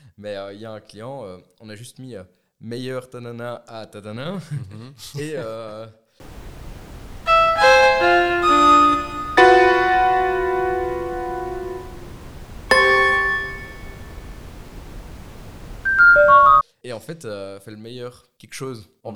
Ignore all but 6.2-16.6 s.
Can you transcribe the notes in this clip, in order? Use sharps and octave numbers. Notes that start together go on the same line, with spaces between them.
E5
C5 G#5
F4
D4 D#6
F4 F#4 B4 F#5 A6
G4 C5 C#6 A6
G6
F6
D5
C#6
D#6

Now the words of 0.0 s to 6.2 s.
mais euh, il y a un client, euh, on a juste mis meilleur tanana à tatana. et, euh, et